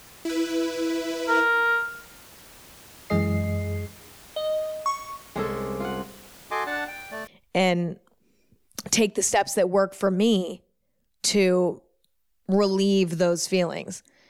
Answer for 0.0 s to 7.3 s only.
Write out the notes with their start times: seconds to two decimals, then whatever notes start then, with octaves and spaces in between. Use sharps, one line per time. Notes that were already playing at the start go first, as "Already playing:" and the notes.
0.25 E4 B4
1.28 A#4
3.10 F#2 E3 G#3 G#4 D#5 C7
4.36 D#5
4.86 C#6
5.36 C2 G#3 C#4 A4 D6
5.80 F4 F#5
6.51 F#4 A4 D#5 G#5 C6 D6
6.67 D4 D5 F#5 A5
6.88 G5
7.11 A3 D5